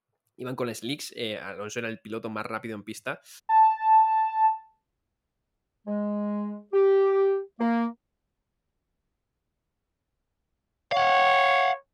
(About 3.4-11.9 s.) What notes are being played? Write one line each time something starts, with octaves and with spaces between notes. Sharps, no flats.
A5
G#3
G4
A#3
C#5 F5 F#5